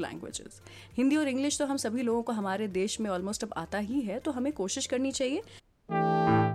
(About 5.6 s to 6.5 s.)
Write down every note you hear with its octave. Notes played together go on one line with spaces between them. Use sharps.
E3 A3 D4 G4
A2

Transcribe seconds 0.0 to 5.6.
languages Hindi और इंग्लिश तो हम सभी लोगों को हमारे देश में ऑलमोस्ट अब आता ही है तो हमें कोशिश करनी चाहिए